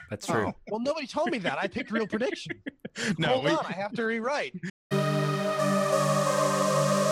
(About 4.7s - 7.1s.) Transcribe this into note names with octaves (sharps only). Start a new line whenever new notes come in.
D3 G3 D#5
D5
C#5
C5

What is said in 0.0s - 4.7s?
That's true. Oh, well, nobody told me that. I picked real prediction. no, Hold we, on, I have to rewrite.